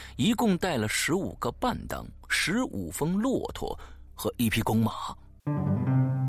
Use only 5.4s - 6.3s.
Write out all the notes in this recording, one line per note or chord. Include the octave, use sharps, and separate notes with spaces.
D3
F#2
G2
B2
C3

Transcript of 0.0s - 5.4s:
一共带了十五个伴当、十五峰骆驼和一匹公马，